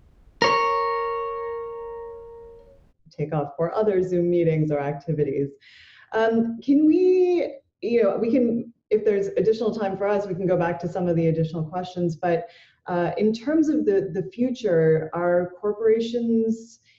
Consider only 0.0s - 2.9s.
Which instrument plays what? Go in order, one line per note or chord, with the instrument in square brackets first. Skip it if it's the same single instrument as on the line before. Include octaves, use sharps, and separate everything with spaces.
[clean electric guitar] A#4 C#5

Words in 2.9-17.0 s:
take off for other Zoom meetings or activities. Um, can we, you know, we can, if there's additional time for us, we can go back to some of the additional questions. But uh, in terms of the the future, are corporations